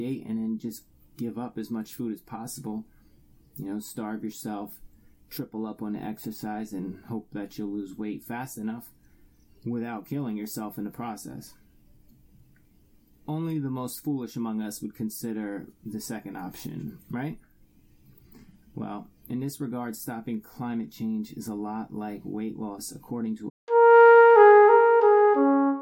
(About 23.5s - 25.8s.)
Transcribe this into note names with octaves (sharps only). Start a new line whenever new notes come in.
A#4
G#4
A#4
G#4
C#4